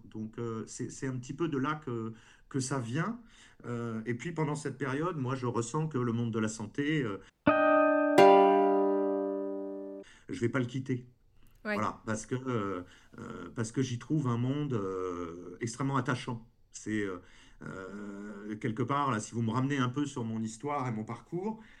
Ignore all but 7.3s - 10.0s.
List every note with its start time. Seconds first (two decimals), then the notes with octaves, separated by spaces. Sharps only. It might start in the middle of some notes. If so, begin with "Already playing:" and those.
7.47 D4 D#5 G5
8.18 G3 F5